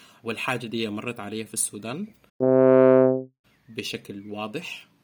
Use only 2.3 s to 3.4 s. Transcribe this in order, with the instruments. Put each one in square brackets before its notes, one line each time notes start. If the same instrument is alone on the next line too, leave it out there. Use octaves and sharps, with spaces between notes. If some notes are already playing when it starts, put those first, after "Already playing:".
[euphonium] C3